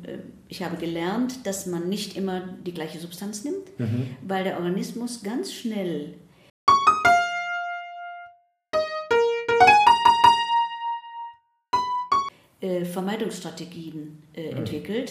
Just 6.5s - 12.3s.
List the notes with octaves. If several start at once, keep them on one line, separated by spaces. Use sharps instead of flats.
C#6
D#6
F5
D#5
A#4
A#4
F#5
G#5
A#5
A#5
A#5
B5
C#6